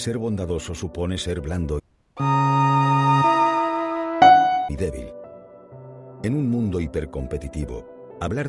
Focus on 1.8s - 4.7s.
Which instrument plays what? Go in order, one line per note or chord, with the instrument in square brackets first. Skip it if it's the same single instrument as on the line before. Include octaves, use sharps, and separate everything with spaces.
[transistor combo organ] C#3 [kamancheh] A#5 D#6
[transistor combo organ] E4
[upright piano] F#5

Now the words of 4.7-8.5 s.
y débil. En un mundo hipercompetitivo, hablar